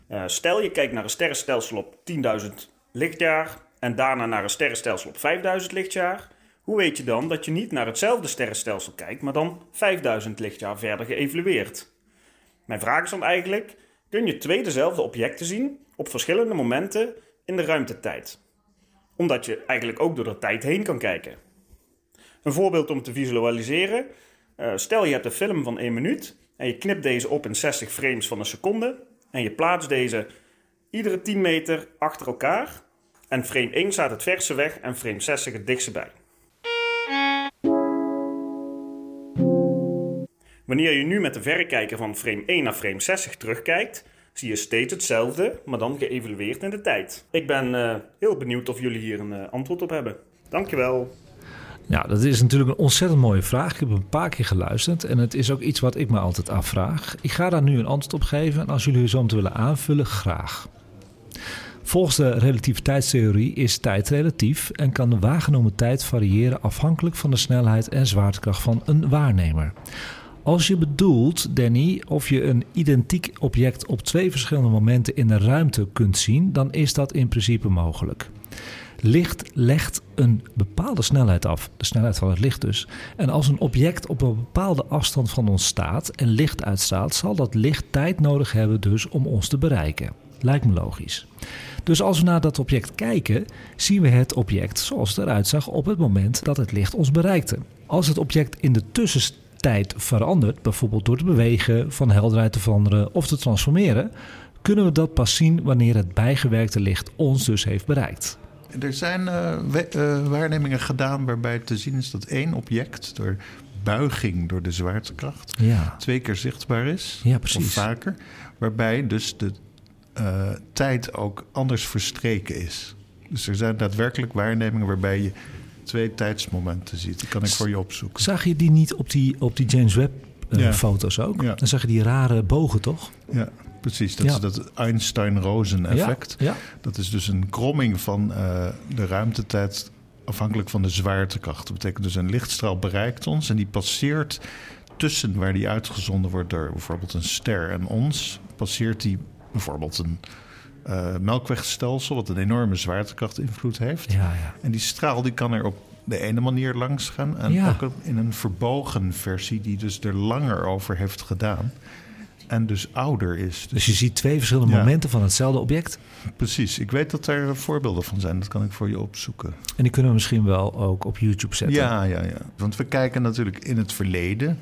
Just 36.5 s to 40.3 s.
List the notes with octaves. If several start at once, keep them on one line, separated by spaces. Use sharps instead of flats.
A#4
C#4
C#4 E4 G#4
C#3 F3 C4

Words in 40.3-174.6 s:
Wanneer je nu met de verrekijker van frame 1 naar frame 60 terugkijkt, zie je steeds hetzelfde, maar dan geëvalueerd in de tijd. Ik ben eh, heel benieuwd of jullie hier een eh, antwoord op hebben. Dankjewel. Ja, dat is natuurlijk een ontzettend mooie vraag. Ik heb een paar keer geluisterd en het is ook iets wat ik me altijd afvraag. Ik ga daar nu een antwoord op geven en als jullie zo te willen aanvullen, graag. Volgens de relativiteitstheorie is tijd relatief en kan de waargenomen tijd variëren afhankelijk van de snelheid en zwaartekracht van een waarnemer. Als je bedoelt, Danny, of je een identiek object op twee verschillende momenten in de ruimte kunt zien, dan is dat in principe mogelijk. Licht legt een bepaalde snelheid af, de snelheid van het licht dus. En als een object op een bepaalde afstand van ons staat en licht uitstraalt, zal dat licht tijd nodig hebben dus om ons te bereiken. Lijkt me logisch. Dus als we naar dat object kijken, zien we het object zoals het eruit zag op het moment dat het licht ons bereikte. Als het object in de tussentijd verandert, bijvoorbeeld door te bewegen, van helderheid te veranderen of te transformeren, kunnen we dat pas zien wanneer het bijgewerkte licht ons dus heeft bereikt. Er zijn eh, we- eh, waarnemingen gedaan waarbij te zien is dat één object door buiging door de zwaartekracht Ja. twee keer zichtbaar is. Ja, precies. Of vaker. Waarbij dus de eh, tijd ook anders verstreken is. Dus er zijn daadwerkelijk waarnemingen waarbij je twee tijdsmomenten ziet. Die kan ik voor je opzoeken. Zag je die niet op die, op die James Webb eh, Ja. ook? Ja. Dan zag je die rare bogen toch? Ja, precies. Dat Ja. is dat Einstein-Rosen-effect. Dat is dus een kromming van eh, de ruimtetijd afhankelijk van de zwaartekracht. Dat betekent dus een lichtstraal bereikt ons en die passeert tussen waar die uitgezonden wordt door bijvoorbeeld een ster en ons, passeert die bijvoorbeeld een eh, melkwegstelsel, wat een enorme zwaartekrachtinvloed heeft. Ja, ja. En die straal die kan er op de ene manier langs gaan. En Ja. ook in een verbogen versie, die dus er langer over heeft gedaan. En dus ouder is. Dus je ziet twee verschillende Ja. momenten van hetzelfde object. Precies. Ik weet dat er voorbeelden van zijn. Dat kan ik voor je opzoeken. En die kunnen we misschien wel ook op YouTube zetten. Ja, ja, ja. Want we kijken natuurlijk in het verleden.